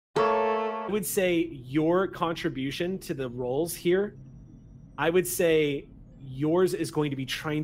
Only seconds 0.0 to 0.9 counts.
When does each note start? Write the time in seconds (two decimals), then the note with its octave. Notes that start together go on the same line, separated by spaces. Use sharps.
0.16 A3 A#3 A4 C#5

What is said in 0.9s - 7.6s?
would say your contribution to the roles here, I would say yours is going to be trying